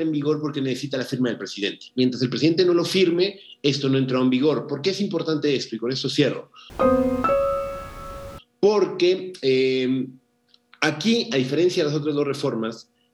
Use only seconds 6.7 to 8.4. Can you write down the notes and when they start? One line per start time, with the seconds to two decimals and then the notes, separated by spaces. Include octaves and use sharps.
6.80 F2 B3 C5 D#6
7.24 C#5 E6